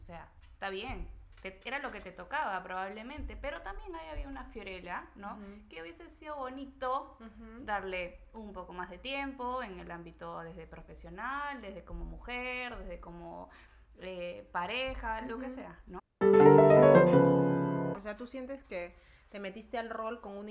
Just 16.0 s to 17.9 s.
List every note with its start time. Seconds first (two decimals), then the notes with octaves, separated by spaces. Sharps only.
16.21 G3 A4
16.33 A4
16.40 D3
16.46 A#4
16.58 D3 E5
16.70 D#5
16.76 B3
16.82 C#5
16.94 F3 C5
17.13 C#3 B4